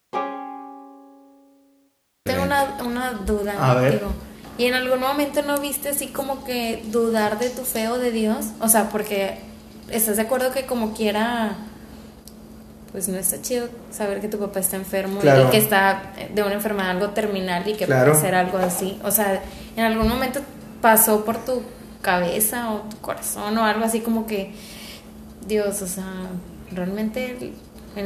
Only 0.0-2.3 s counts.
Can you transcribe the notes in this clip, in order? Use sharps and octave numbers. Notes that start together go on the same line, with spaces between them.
C#4 G4 G#4 C5